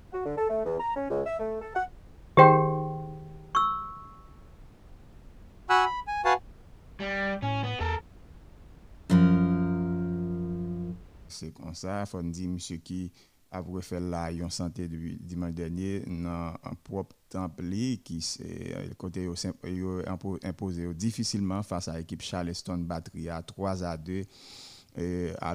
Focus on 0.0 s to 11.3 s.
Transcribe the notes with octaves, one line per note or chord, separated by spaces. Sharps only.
F#4
D3
A4
A3
E2
A#5
C#4
C#2
E5
A3
A4
F#5
D#3 G4 G#4 C5 G5
C#6 E6
F#4 F#5 G#5 B5 E6 F#6
B5
G#5
F#4 B4 F5 F#5 G#5 A5
G3
A2 C#4
B3
E2 A4 A#4
F#2 F3 A#4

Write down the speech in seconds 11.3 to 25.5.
C'est comme ça. Il faut dire monsieur qui après fait la yon santé depuis dimanche dernier dans un propre temple qui c'est côté yo, yo imposé difficilement face à l'équipe Charleston Battery à 3 à 2 à